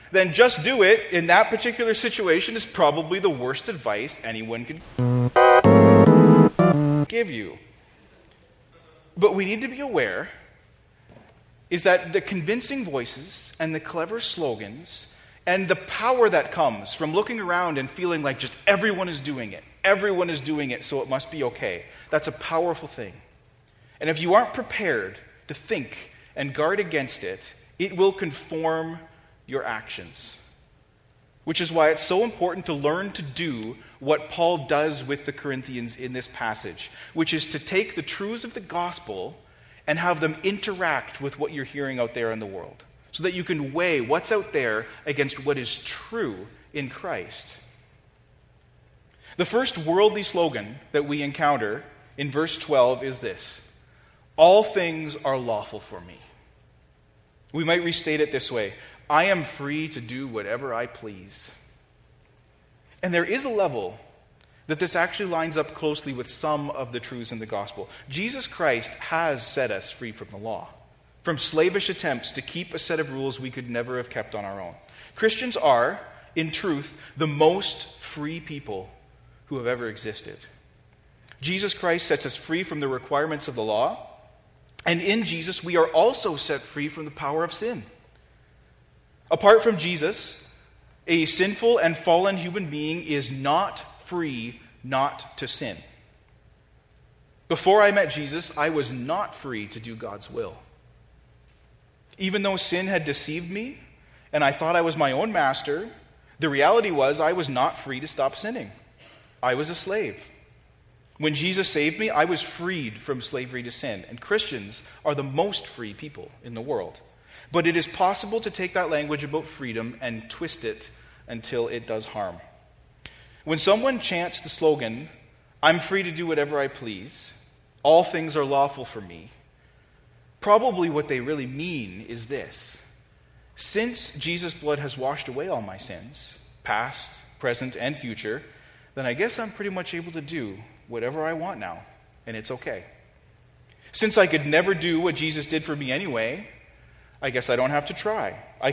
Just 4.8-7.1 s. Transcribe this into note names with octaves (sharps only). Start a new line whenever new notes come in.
B2
F#4 B4 C5 D#5 F#5 G5
G#2 F3 A3 C4 A#4 C#5
D#3 E3 G#3 A3 B3
E3 F#3 F4 D5
D3